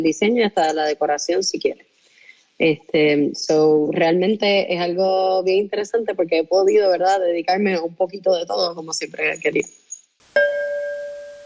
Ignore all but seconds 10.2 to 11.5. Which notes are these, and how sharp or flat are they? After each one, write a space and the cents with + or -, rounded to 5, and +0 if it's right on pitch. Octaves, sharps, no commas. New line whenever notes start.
D5 -25